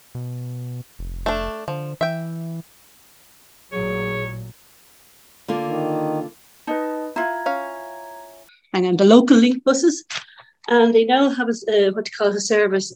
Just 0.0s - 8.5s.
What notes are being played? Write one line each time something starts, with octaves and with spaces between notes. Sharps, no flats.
B2
F1
A3 D4
D3 F3
E3 E5 G5
A1 A#2 F#3 G#4 C#5
D3 A#3 F4
D#3
D#4 B4 D#5 A5
E4 F4 A#5 G#6
C#4 F5